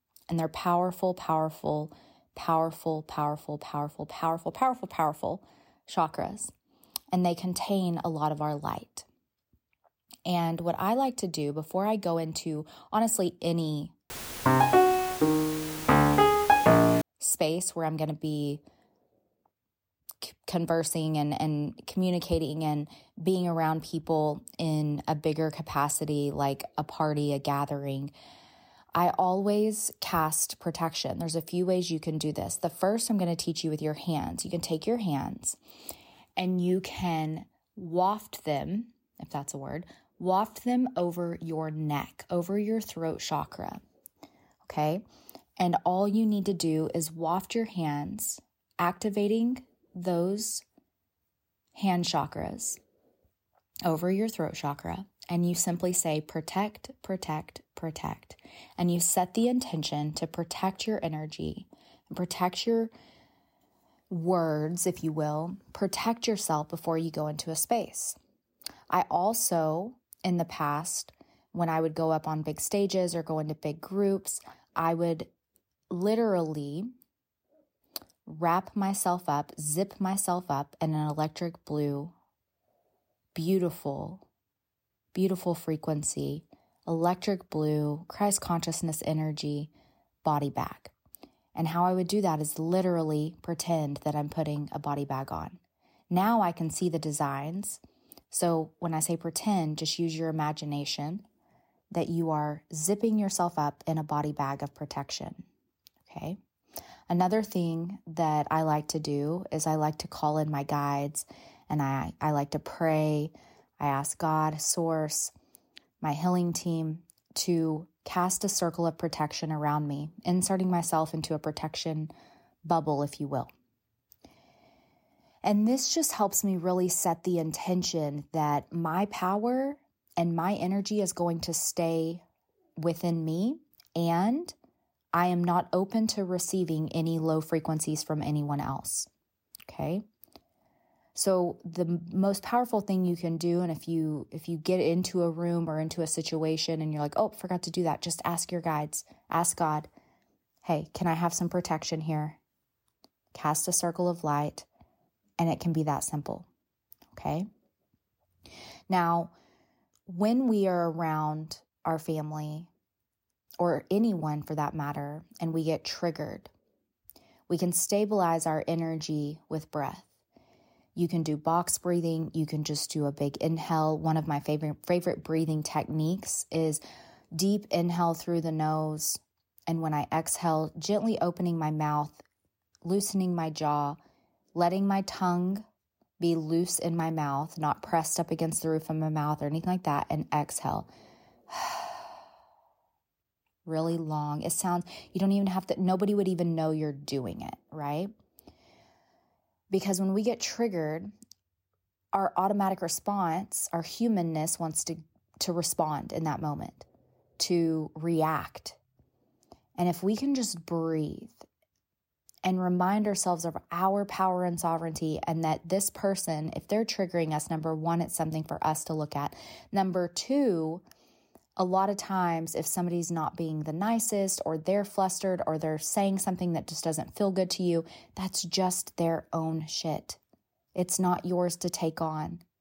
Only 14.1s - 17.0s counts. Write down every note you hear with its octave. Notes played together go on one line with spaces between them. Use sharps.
C3
G#5
F#4
D#3
D2
G#4
G#5
A#1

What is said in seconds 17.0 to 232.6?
space where I'm going to be conversing and, and communicating and being around people in a bigger capacity, like a party, a gathering, I always cast protection. There's a few ways you can do this. The first I'm going to teach you with your hands. You can take your hands and you can waft them, if that's a word, waft them over your neck, over your throat chakra. Okay. And all you need to do is waft your hands, activating those hand chakras over your throat chakra and you simply say protect, protect, protect. And you set the intention to protect your energy and protect your words, if you will, protect yourself before you go into a space. I also, in the past, when I would go up on big stages or go into big groups, I would literally wrap myself up, zip myself up in an electric blue, beautiful beautiful frequency electric blue Christ consciousness energy body bag. And how I would do that is literally pretend that I'm putting a body bag on. Now I can see the designs. So when I say pretend, just use your imagination that you are zipping yourself up in a body bag of protection. Okay. Another thing that I like to do is I like to call in my guides and I, I like to pray. I ask God, source, my healing team to cast a circle of protection around me, inserting myself into a protection bubble, if you will. And this just helps me really set the intention that my power and my energy is going to stay within me and I am not open to receiving any low frequencies from anyone else. Okay. So the most powerful thing you can do, and if you, if you get into a room or into a situation and you're like, oh, forgot to do that, just ask your guides, ask God, hey, can I have some protection here? Cast a circle of light, and it can be that simple. Okay. Now, when we are around our family or anyone for that matter, and we get triggered, we can stabilize our energy with breath. You can do box breathing. You can just do a big inhale. One of my favorite, favorite breathing techniques is deep inhale through the nose. And when I exhale, gently opening my mouth, loosening my jaw, letting my tongue be loose in my mouth, not pressed up against the roof of my mouth or anything like that, and exhale. really long. It sounds, you don't even have to, nobody would even know you're doing it, right? Because when we get triggered, our automatic response, our humanness wants to, to respond in that moment, to react. And if we can just breathe and remind ourselves of our power and sovereignty, and that this person, if they're triggering us, number one, it's something for us to look at. Number two, a lot of times, if somebody's not being the nicest or they're flustered or they're saying something that just doesn't feel good to you, that's just their own shit. It's not yours to take on.